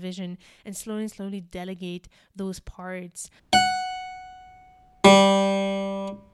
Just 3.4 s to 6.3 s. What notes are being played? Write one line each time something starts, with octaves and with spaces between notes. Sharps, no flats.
F#5
G3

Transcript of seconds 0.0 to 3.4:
vision and slowly slowly delegate those parts